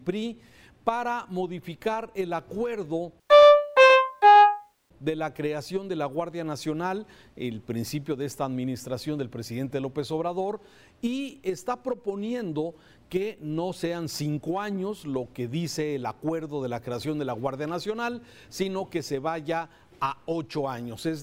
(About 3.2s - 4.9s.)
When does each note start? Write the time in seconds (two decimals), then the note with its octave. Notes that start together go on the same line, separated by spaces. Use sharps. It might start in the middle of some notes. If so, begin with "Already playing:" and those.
3.31 D5
3.77 C5
4.23 G#4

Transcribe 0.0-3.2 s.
PRI, para modificar el acuerdo